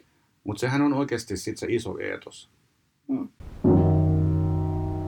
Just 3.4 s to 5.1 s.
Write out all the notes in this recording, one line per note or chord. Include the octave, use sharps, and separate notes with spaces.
F#2 D#3 F#3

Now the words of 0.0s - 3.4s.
Mutta sehän on oikeasti sit se iso eetos. Mm.